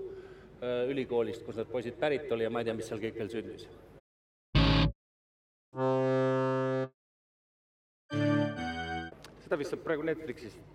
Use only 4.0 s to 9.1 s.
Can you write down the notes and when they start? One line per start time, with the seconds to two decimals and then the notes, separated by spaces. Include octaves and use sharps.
4.55 A1 D#3 C#4
5.75 C3
8.09 A2 D3 D4 D5 G6
8.56 E2 F#5 G6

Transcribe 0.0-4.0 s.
äh, ülikoolist, kus need poisid pärit oli ja ma ei tea, mis seal kõik veel sündis.